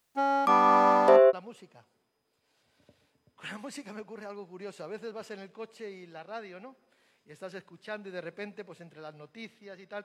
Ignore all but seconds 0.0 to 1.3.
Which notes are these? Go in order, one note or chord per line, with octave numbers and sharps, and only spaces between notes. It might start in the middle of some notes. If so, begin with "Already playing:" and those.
C#4
G3 B3 D4 D6
G4 C5 E5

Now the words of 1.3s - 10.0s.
la música. Con la música me ocurre algo curioso. A veces vas en el coche y la radio, ¿no? Y estás escuchando y de repente, pues entre las noticias y tal,